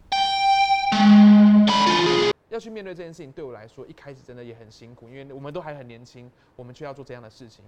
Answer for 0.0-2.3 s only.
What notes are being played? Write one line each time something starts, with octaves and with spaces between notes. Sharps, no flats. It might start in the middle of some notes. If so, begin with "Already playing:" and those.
G5
G#3
D3 B5
E3 F4
B1 G#4